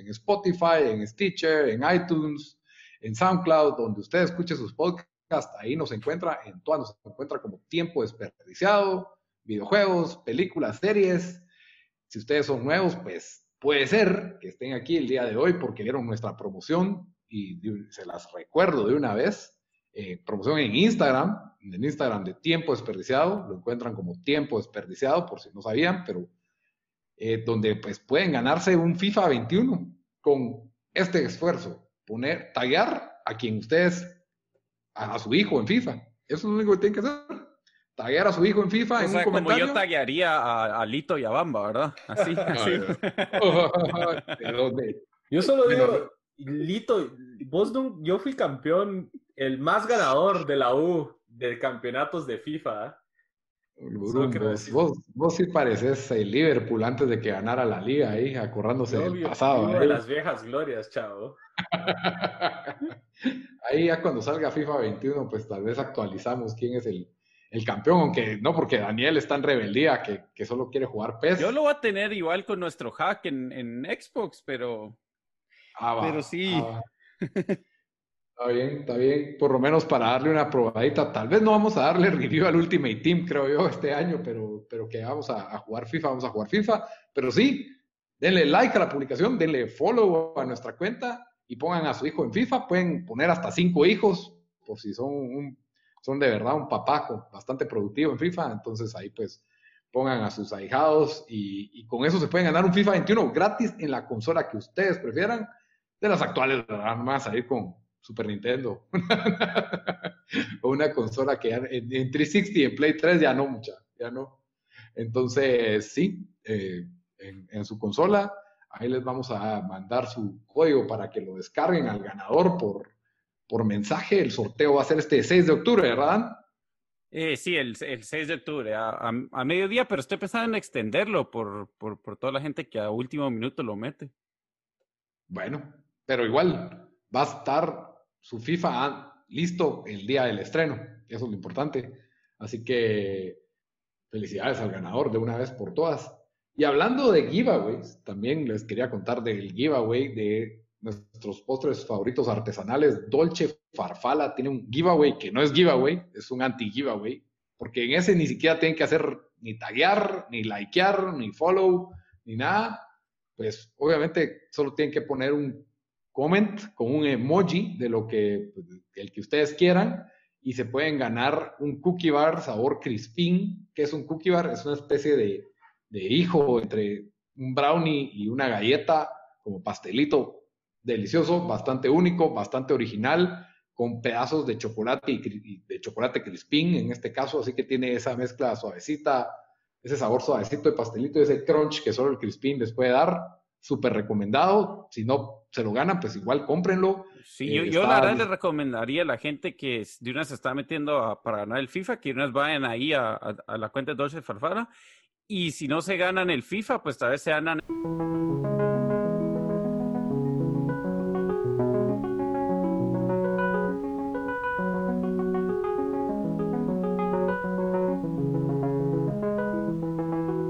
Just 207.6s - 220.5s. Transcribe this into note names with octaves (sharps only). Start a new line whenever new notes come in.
E4
E3
E3
E4
C#3
G#3
G#3
B3
G#3
E3
E4
E3
G#3
B3
B3
B3
C#3
C#4
E3
C#4
B4
F#3
F#4
F#4
G#4
B2
B2
G#3
C#4
F#4
C#4
C#4
F#3
E4
B2
F#3
F#3
B4
B4
G#4
C#4
C#4
C#4
B4
B4
B4
F#3
F#3
B3
F#4
F#4
F#4
G#4
G#4
C#4
C#4
G#3
E3
G#4
B3
F#3
G#4
G#4
F#3
B4
F#3
F#3
F#3
C#4
E3
C#3
E3
C#3
C#3
E3
E3
G#3
G#3
B4
E4
E3
E3
E3
E3
F#4